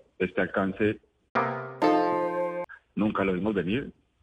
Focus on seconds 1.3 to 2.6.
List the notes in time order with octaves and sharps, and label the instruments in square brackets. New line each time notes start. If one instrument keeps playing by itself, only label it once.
[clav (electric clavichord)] C3 A#3 B3
[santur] F3 [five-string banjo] D#4 A4 [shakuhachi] C5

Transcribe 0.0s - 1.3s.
Este alcance